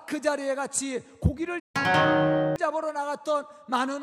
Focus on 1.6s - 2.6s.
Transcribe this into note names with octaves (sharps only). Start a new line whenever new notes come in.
C#4
F#3
D#3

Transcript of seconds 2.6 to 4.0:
잡으러 나갔던 많은